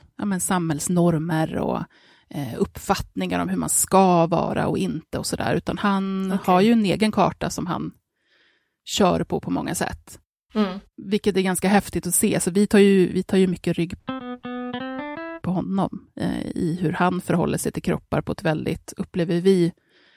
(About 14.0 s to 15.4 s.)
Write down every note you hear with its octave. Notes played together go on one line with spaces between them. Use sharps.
C4
B3
B3
B3
C4
D4
E4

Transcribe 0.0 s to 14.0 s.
ja, men samhällsnormer och uppfattningar om hur man ska vara och inte och sådär, utan han okay. har ju en egen karta som han kör på på många sätt. Mm. Vilket är ganska häftigt att se, så vi tar ju, vi tar ju mycket rygg